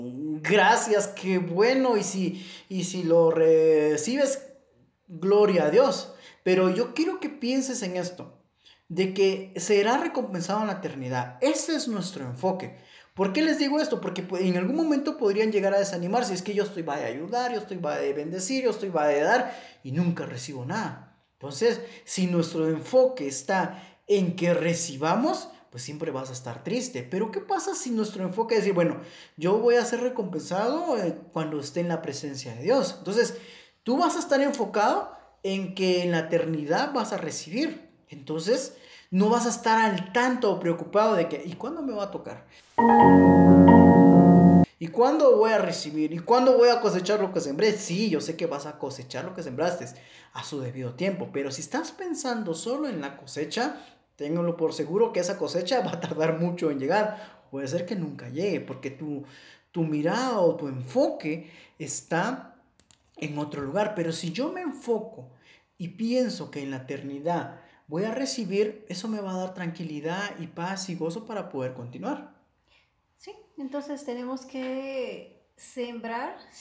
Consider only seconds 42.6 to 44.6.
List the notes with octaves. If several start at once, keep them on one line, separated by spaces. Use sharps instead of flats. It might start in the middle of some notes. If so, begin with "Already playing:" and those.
A#3 A#5
G#5
F#2 A#5
F3
F#2
A#3 A#5
F#2
F3
F#2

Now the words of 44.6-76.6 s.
¿Y cuándo voy a recibir? ¿Y cuándo voy a cosechar lo que sembré? Sí, yo sé que vas a cosechar lo que sembraste a su debido tiempo, pero si estás pensando solo en la cosecha, ténganlo por seguro que esa cosecha va a tardar mucho en llegar. Puede ser que nunca llegue, porque tu, tu mirada o tu enfoque está en otro lugar. Pero si yo me enfoco y pienso que en la eternidad voy a recibir, eso me va a dar tranquilidad y paz y gozo para poder continuar. Sí, entonces tenemos que sembrar,